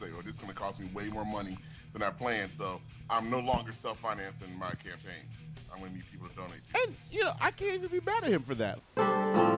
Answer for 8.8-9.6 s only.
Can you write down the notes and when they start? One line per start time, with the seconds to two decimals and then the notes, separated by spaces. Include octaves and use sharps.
8.97 G3 D4 A4 C5
9.34 A2 F3 C4 A4